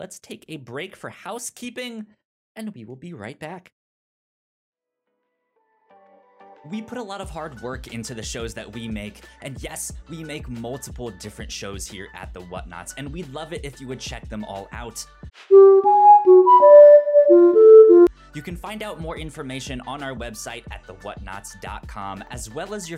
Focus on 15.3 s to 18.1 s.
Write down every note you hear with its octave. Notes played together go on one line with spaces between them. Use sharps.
G4
G#5
F#4
B5
D5
D5
F4
A4
F4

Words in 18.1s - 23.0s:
You can find out more information on our website at thewhatnauts.com, as well as your